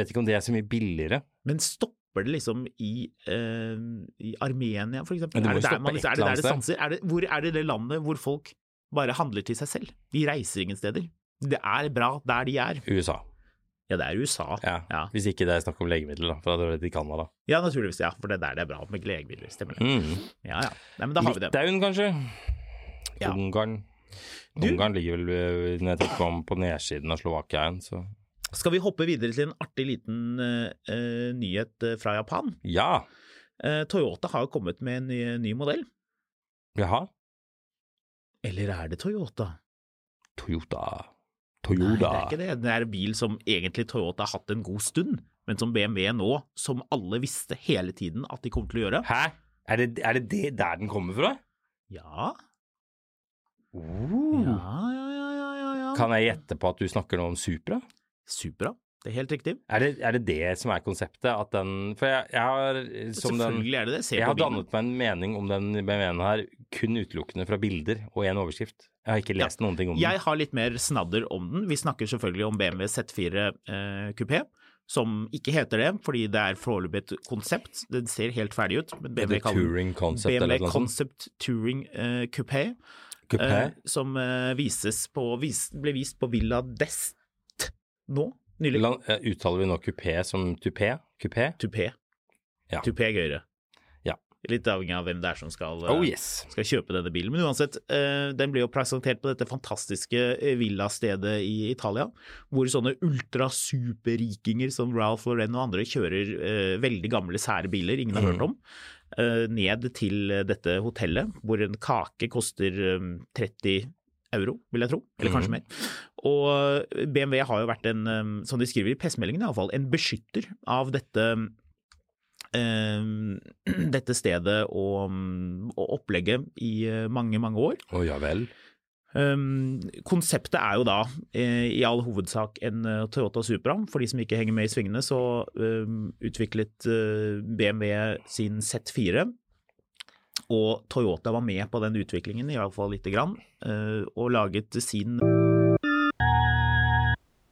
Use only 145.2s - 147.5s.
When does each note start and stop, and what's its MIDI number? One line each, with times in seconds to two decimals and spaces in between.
145.21 145.76 45
145.21 145.76 52
145.21 145.76 64
145.21 145.76 67
145.21 145.76 74
145.83 146.10 62
145.83 146.10 87
145.83 146.10 89
145.83 146.10 93
146.20 147.14 39
146.20 147.14 46
146.20 147.14 78
146.20 147.14 80
146.20 147.14 82
146.20 147.14 92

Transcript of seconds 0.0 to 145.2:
vet ikke om det er så mye billigere. Men stopper det liksom i, eh, i Armenia, for eksempel? Det Er det der man, er det der det stanser? Er det, hvor er det det landet hvor folk bare handler til seg selv? De reiser ingen steder. Det er bra der de er. USA. Ja, det er USA. Ja. Ja, Hvis ikke det er snakk om legemidler, da. For da er det i Canada. ja naturligvis. Ja, for det er der det er bra med legemidler. Stemmer det. Mm. Ja, ja. Nei, men da har vi det. Litauen, kanskje? Ja. Ungarn. Du- Ungarn ligger vel når jeg tenker på, på nedsiden av Slovakia igjen, så Skal vi hoppe videre til en artig liten eh, nyhet eh, fra Japan? ja. Uh, Toyota har jo kommet med en ny, ny modell. Jaha. Eller er det Toyota? Toyota. Toyota. Nei, det er ikke det. Det er en bil som egentlig Toyota har hatt en god stund, men som BMW nå, som alle visste hele tiden at de kom til å gjøre. Hæ? Er det, er det det der den kommer fra? Ja, ja, ja, ja, ja, ja, ja. Kan jeg gjette på at du snakker nå om Supra? Supra. Det er helt riktig. Er det, er det det som er konseptet? At den For jeg, jeg har som den Selvfølgelig er det det. Se Jeg har dannet meg en mening om den BMW-en her kun utelukkende fra bilder og én overskrift. Jeg har ikke lest noen ting om den. Jeg har litt mer snadder om den. Vi snakker selvfølgelig om BMW Z4 eh, Coupé, som ikke heter det fordi det er foreløpig et konsept. Den ser helt ferdig ut. Men BMW kaller Touring Concept eller noe sånt. Concept Touring eh, Coupé, Coupé? eh, som eh, vises på, vis, ble vist på Villa d'Est nå, nylig. Lan- eh, Uttaler vi nå kupé som tupé? Kupé? Tupé. Ja. Tupé er gøyere. Ja. Litt avhengig av hvem det er som skal, eh, Oh yes. skal kjøpe denne bilen. Men uansett, eh, den ble jo presentert på dette fantastiske eh, villastedet i Italia, hvor sånne ultra-superrikinger som Ralph Lauren og andre kjører eh, veldig gamle, sære biler ingen har hørt om, eh, ned til eh, dette hotellet, hvor en kake koster eh, 30 euro, vil jeg tro, eller kanskje mer. Og eh, BMW har jo vært en, eh, som de skriver i pressemeldingen iallfall, en beskytter av dette eh, dette stedet og, og opplegget i mange, mange år. Å ja vel. Um, konseptet er jo da eh, i all hovedsak en uh, Toyota Supra. For de som ikke henger med i svingene, så um, utviklet uh, BMW sin Z4. Og Toyota var med på den utviklingen, i hvert fall lite grann, eh, og laget sin